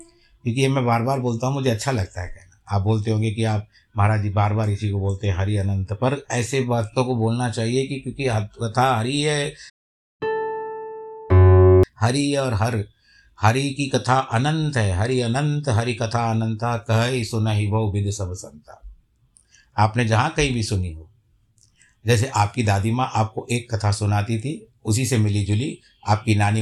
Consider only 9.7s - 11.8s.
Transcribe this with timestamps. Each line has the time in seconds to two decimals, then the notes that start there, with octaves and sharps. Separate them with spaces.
10.22 A4
11.30 F#2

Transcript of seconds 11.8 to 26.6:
हरि और हर, हरि की कथा अनंत है। हरि अनंत, हरि कथा अनंता, कह ही सुन ही बहु विद सब संता। आपने जहाँ कहीं भी सुनी हो। जैसे आपकी दादी माँ आपको एक कथा सुनाती थी, उसी से मिली जुली। आपकी नानी